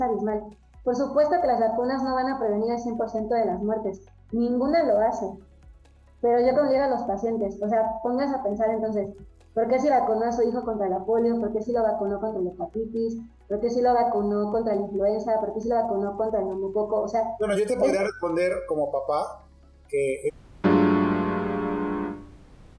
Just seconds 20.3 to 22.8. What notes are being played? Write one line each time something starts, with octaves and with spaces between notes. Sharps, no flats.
G2 F#3 G#3 A3 D4 F4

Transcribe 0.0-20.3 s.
abismal. Por supuesto que las vacunas no van a prevenir el 100% de las muertes. Ninguna lo hace. Pero yo como digo a los pacientes, o sea, pongas a pensar entonces, ¿por qué si vacunó a su hijo contra la polio? ¿Por qué si lo vacunó contra la hepatitis? ¿Por qué si lo vacunó contra la influenza? ¿Por qué si lo vacunó contra el neumococo? O sea... Bueno, yo te podría responder como papá que